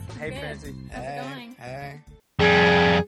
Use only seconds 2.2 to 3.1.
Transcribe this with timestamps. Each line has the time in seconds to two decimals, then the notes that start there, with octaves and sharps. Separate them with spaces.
2.39 F2 G3 G#4